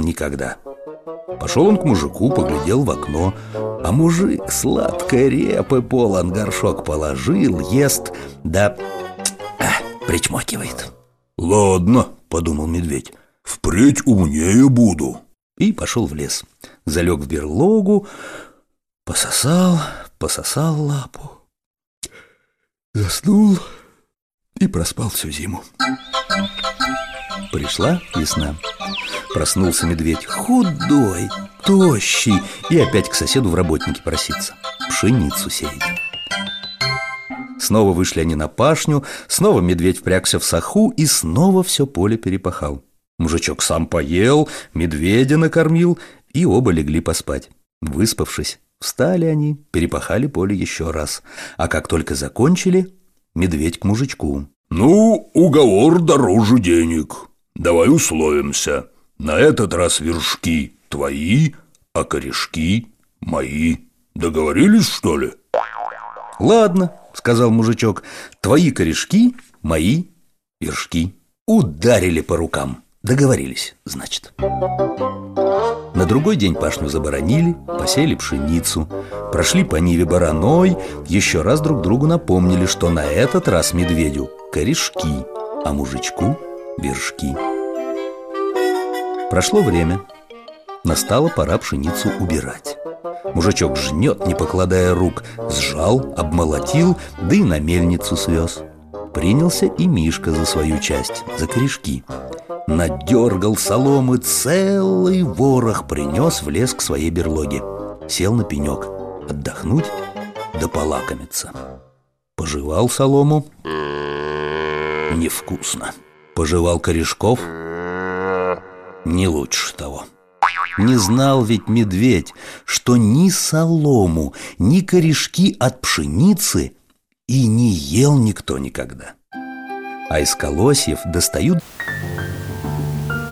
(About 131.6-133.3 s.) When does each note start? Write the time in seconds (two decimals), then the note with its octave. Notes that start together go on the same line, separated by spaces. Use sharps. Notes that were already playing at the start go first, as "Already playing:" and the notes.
131.80 A#6
131.88 G1 A6
132.03 F2
132.18 G1 G6
132.34 G1
132.49 D2
132.64 D2
132.79 D2
132.94 A3
133.10 A#3 F6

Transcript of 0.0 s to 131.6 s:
никогда. Пошел он к мужику, поглядел в окно, а мужик сладкой репы полон горшок положил, ест, да а, причмокивает. «Ладно»,— подумал медведь,— «впредь умнее буду» и пошел в лес. Залег в берлогу, пососал, пососал лапу, заснул и проспал всю зиму. Пришла весна. Проснулся медведь худой, тощий и опять к соседу в работнике проситься. Пшеницу сеять. Снова вышли они на пашню, снова медведь впрягся в саху и снова все поле перепахал. Мужичок сам поел, медведя накормил, и оба легли поспать. Выспавшись, встали они, перепахали поле еще раз. А как только закончили, медведь к мужичку. «Ну, уговор дороже денег. Давай условимся. На этот раз вершки твои, а корешки мои. Договорились, что ли?» «Ладно»,— сказал мужичок,— «твои корешки, мои вершки». Ударили по рукам. Договорились, значит. На другой день пашню заборонили, посеяли пшеницу Прошли по Ниве бараной, еще раз друг другу напомнили, что на этот раз медведю корешки, а мужичку вершки. Прошло время, настала пора пшеницу убирать. Мужичок жнет, не покладая рук, сжал, обмолотил, да и на мельницу свез. Принялся и Мишка за свою часть, за корешки Надергал соломы, целый ворох принес в лес к своей берлоге. Сел на пенек, отдохнуть? Да полакомиться. Пожевал солому? Невкусно. Пожевал корешков? Не лучше того. Не знал ведь медведь, что ни солому, ни корешки от пшеницы и не ел никто никогда. А из колосьев достают